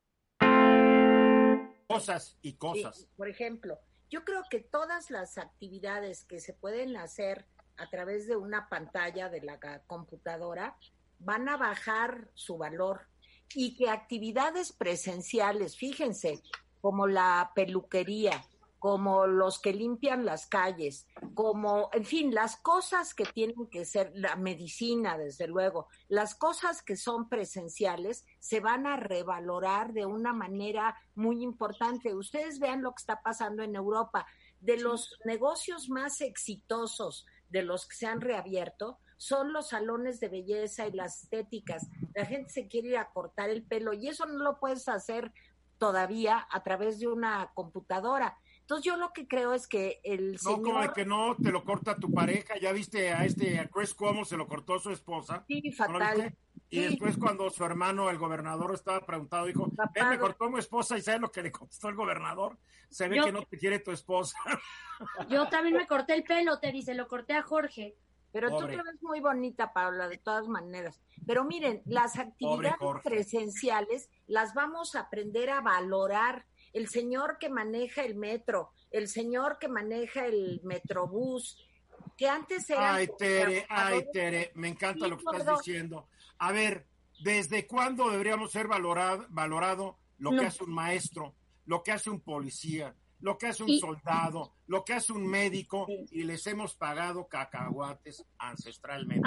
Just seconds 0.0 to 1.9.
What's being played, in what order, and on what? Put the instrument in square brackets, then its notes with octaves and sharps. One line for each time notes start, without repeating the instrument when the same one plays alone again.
[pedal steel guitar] A3 C4 F4